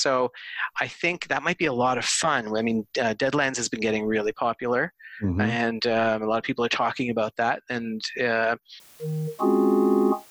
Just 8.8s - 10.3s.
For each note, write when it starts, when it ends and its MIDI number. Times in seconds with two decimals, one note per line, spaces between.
9.02 9.27 51
9.40 10.11 56
9.40 10.11 60
9.40 10.11 61
9.40 10.11 65
9.40 10.11 66
9.40 10.11 68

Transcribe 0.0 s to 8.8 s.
So, I think that might be a lot of fun. I mean, uh, Deadlands has been getting really popular, mm-hmm. and um, a lot of people are talking about that. And uh,